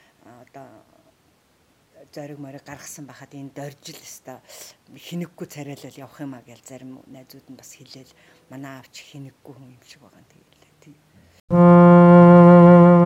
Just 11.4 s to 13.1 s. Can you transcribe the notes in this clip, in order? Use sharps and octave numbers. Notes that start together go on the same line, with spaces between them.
F3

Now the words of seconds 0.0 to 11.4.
одоо зориг мориг гаргасан байхад энэ доржил өстой хинэггүй царайлал явах юм а гэж зарим найзууд нь бас хэлээл манай аавч хинэггүй хүн юм шиг байгаа юм тэгээд